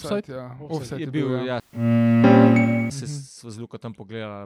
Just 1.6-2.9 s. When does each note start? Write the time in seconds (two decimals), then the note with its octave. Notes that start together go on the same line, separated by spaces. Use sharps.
1.76 A#2
2.24 G3 C4 C#4
2.56 C#7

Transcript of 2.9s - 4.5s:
se Mhm. smo z Luko tam pogledali.